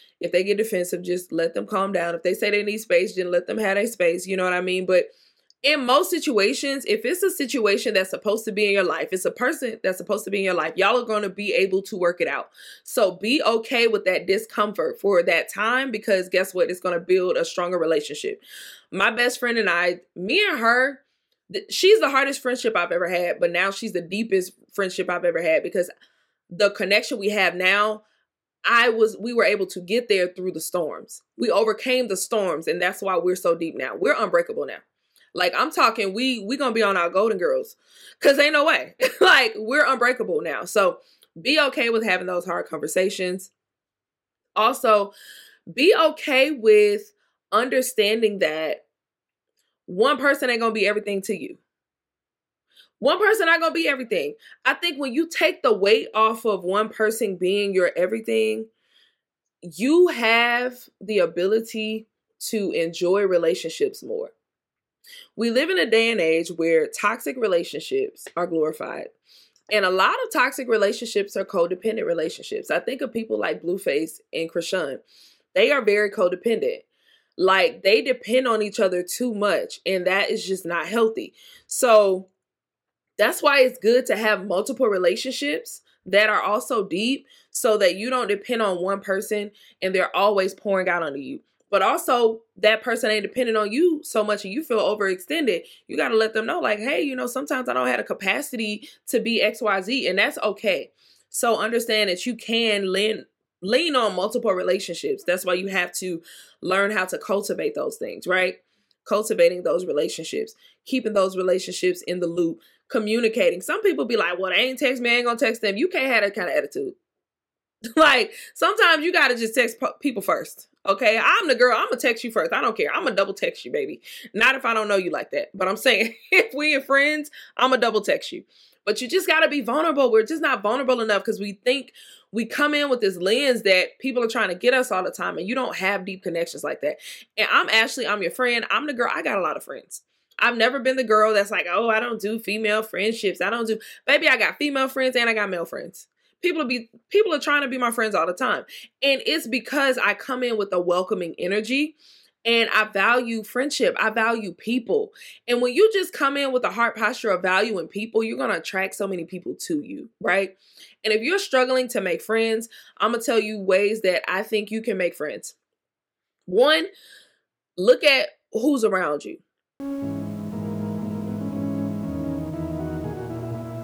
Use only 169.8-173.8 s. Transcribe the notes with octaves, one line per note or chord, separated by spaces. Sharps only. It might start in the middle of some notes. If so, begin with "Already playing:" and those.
Already playing: C#4
G#2 E3
G#2 E3 A#3
G#2 E3 A#3
A#3
B3
C#4
G#2 E3 C#4
E2 D#3 C#4
E2 D#3 E4
F#4
A#2 G#4
F#4
E4
E4
A#2 E4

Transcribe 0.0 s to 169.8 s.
If they get defensive, just let them calm down. If they say they need space, then let them have a space. You know what I mean? But in most situations, if it's a situation that's supposed to be in your life, it's a person that's supposed to be in your life, y'all are going to be able to work it out. So be okay with that discomfort for that time because guess what? It's going to build a stronger relationship. My best friend and I, me and her, she's the hardest friendship I've ever had, but now she's the deepest friendship I've ever had because the connection we have now, I was we were able to get there through the storms. We overcame the storms and that's why we're so deep now. We're unbreakable now. Like I'm talking, we we gonna be on our Golden Girls, cause ain't no way. like we're unbreakable now. So be okay with having those hard conversations. Also, be okay with understanding that one person ain't gonna be everything to you. One person not gonna be everything. I think when you take the weight off of one person being your everything, you have the ability to enjoy relationships more. We live in a day and age where toxic relationships are glorified. And a lot of toxic relationships are codependent relationships. I think of people like Blueface and Chrisean. They are very codependent. Like they depend on each other too much, and that is just not healthy. So that's why it's good to have multiple relationships that are also deep so that you don't depend on one person and they're always pouring out onto you but also that person ain't dependent on you so much and you feel overextended you got to let them know like hey you know sometimes i don't have the capacity to be xyz and that's okay so understand that you can lend lean on multiple relationships. That's why you have to learn how to cultivate those things, right? Cultivating those relationships, keeping those relationships in the loop, communicating. Some people be like, well, they ain't text me, I ain't gonna text them. You can't have that kind of attitude. like, sometimes you gotta just text people first. Okay, I'm the girl. I'm gonna text you first. I don't care. I'm gonna double text you, baby. Not if I don't know you like that. But I'm saying if we are friends, I'm gonna double text you. But you just gotta be vulnerable. We're just not vulnerable enough because we think we come in with this lens that people are trying to get us all the time, and you don't have deep connections like that. And I'm Ashley, I'm your friend. I'm the girl, I got a lot of friends. I've never been the girl that's like, oh, I don't do female friendships. I don't do, baby, I got female friends and I got male friends. People be people are trying to be my friends all the time. And it's because I come in with a welcoming energy and I value friendship. I value people. And when you just come in with a heart posture of valuing people, you're going to attract so many people to you, right? And if you're struggling to make friends, I'm going to tell you ways that I think you can make friends. One, look at who's around you.